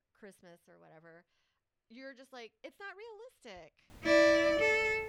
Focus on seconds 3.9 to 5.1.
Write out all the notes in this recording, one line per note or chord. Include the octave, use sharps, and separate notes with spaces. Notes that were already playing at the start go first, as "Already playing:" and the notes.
E4 D5
A4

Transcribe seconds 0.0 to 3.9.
Christmas or whatever, you're just like, it's not realistic.